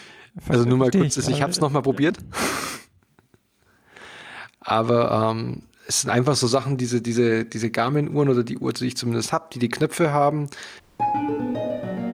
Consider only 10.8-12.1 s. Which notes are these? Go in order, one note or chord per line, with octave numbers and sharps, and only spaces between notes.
G#5
D4
A4
B3
D#5
D5
F#3
A#3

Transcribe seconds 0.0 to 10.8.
Also nur mal kurz, ich, ich habe es nochmal probiert. Aber ähm, es sind einfach so Sachen, diese, diese, diese Garmin-Uhren oder die Uhr, die ich zumindest habe, die die Knöpfe haben,